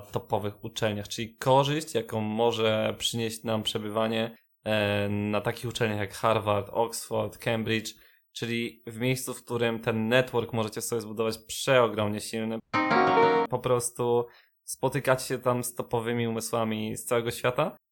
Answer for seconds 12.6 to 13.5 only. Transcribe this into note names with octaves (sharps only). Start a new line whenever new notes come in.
C4 D#4
A#3 C#4 F#4
F#3
A#4
F#3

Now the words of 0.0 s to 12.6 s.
topowych uczelniach, czyli korzyść, jaką może przynieść nam przebywanie e, na takich uczelniach jak Harvard, Oxford, Cambridge, czyli w miejscu, w którym ten network możecie sobie zbudować przeogromnie silny.